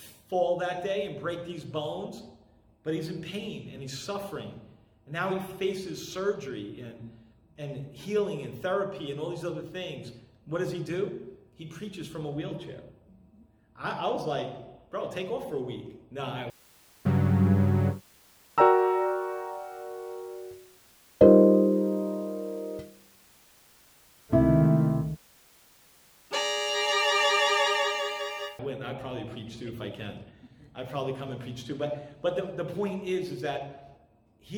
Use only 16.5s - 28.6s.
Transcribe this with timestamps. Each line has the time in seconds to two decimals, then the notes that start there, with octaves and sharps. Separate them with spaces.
17.05 G2 C#3 F#3
18.58 F#4 A#4 D5 G5 A#5 E6
21.21 G3 D#4 F4 A#4 C5 D#5
24.32 C#2 C3 D#3 A3 E4
26.32 G#4 D5 A#5